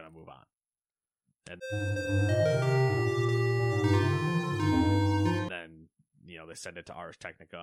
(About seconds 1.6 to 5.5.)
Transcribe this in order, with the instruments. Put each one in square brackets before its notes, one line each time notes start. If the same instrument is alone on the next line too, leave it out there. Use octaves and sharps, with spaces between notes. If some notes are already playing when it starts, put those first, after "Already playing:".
Already playing: [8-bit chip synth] C5
[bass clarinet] G#2
G2
G#2
[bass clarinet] G2 [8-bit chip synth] C5
[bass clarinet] G2
G#2
[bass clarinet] A#2 [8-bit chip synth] D#5
[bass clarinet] D#3 [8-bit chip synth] A#4
[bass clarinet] C3
[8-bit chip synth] G4
[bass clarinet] G#2
A#2
[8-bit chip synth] G4
[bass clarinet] A#2
G#2
[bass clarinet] G2 [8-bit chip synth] D#4
[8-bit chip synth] F4
[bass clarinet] C3
D3
D#3
F3
D#3
D3
G#2
[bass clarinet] G2 [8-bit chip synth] D#4
[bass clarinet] F2
G2
[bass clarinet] F3 [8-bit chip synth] F4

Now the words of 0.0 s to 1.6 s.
gonna move on. And